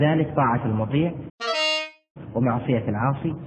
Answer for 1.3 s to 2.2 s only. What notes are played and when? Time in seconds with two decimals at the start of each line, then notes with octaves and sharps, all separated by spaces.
1.41 A#3
1.47 E5
1.54 D#4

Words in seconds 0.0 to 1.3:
ذلك طاعة المطيع